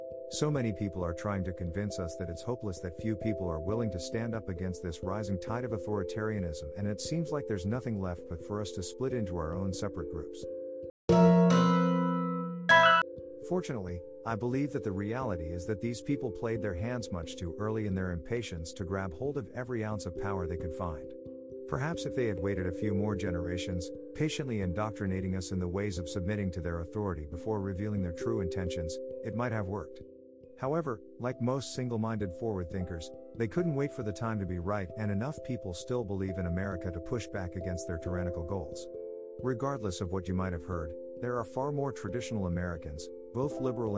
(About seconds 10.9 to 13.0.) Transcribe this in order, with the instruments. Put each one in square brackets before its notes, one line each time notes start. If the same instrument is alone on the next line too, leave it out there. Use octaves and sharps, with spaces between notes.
[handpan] F3 A#4 [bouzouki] C#5 E5
[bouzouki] C4 B4
[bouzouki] C5 E5 [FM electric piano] B5 G#6
[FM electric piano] E6 F#6